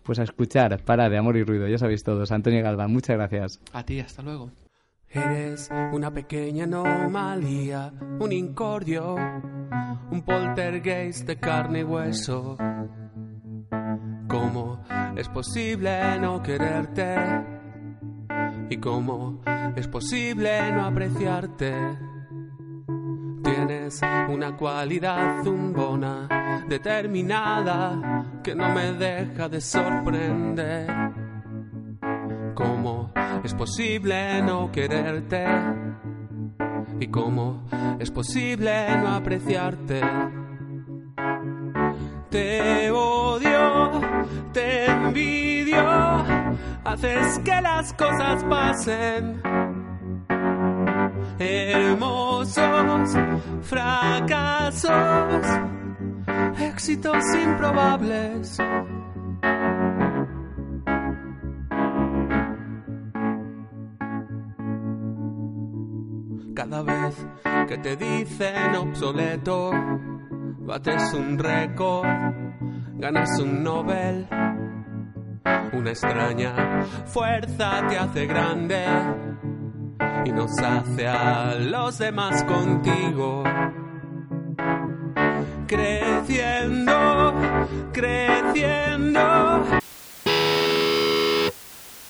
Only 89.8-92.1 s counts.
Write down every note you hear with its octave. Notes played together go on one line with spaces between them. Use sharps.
G#4 B4